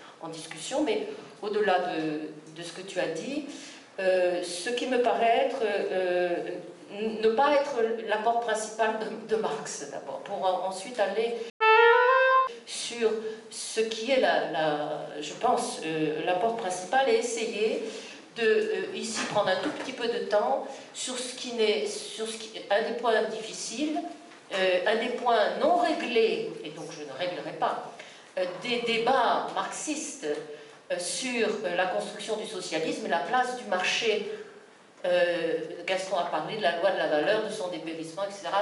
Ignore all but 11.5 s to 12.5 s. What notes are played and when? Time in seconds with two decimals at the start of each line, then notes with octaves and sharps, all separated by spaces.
11.61 A4
11.77 A#4
11.93 B4
12.09 C5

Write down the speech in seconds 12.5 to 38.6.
sur ce qui est, la, je pense, l'apport principal et essayer de ici prendre un tout petit peu de temps sur ce qui n'est, sur ce qui, un des points difficiles, euh, un des points non réglés, et donc je ne réglerai pas, euh, des débats marxistes euh, sur la construction du socialisme et la place du marché. Gaston a parlé de la loi de la valeur, de son dépérissement, etc.